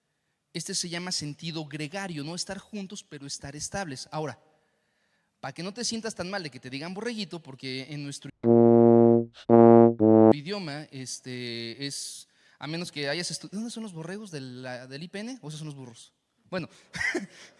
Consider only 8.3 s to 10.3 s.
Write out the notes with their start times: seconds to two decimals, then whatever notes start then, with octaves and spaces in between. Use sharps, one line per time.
8.44 A#2
9.49 A#2
10.01 A2